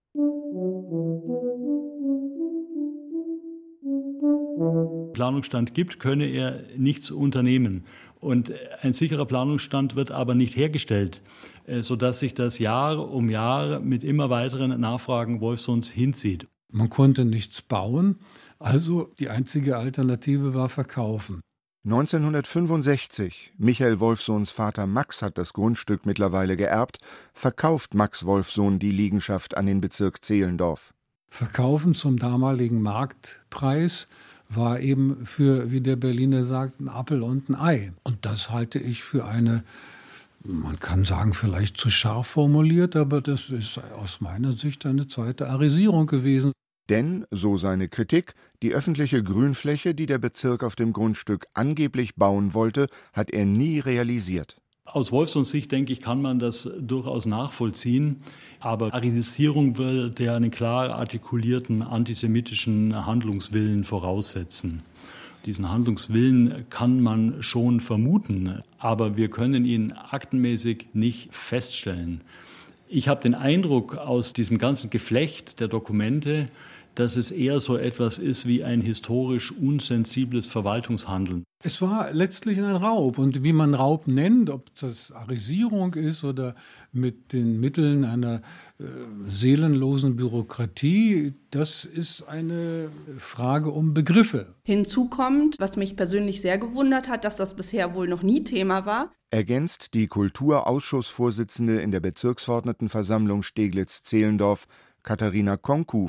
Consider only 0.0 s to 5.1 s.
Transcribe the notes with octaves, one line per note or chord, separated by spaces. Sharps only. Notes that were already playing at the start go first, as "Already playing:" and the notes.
D4
F#3
E3
B3
D4
C#4
E4
D4
E4
C#4
D4
E3